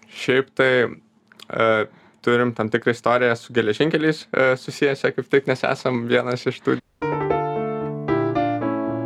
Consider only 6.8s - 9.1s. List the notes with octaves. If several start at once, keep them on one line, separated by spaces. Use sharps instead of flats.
D3 A#4
A4
G4
D3 F4 A4
A3
D3
A#2 E4 G4
A#2 D4 F4
A3 C#4 E4
A#2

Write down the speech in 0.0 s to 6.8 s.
šiaip tai turim tam tikrą istoriją su geležinkeliais e, susijęs kaip tik nes esam vienas iš tų